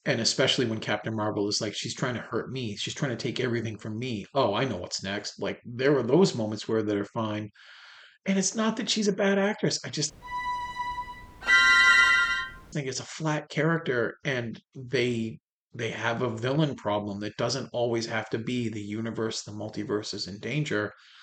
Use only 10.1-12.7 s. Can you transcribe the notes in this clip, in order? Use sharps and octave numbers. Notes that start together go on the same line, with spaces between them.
B5
C6 F6 G6 A#6 B6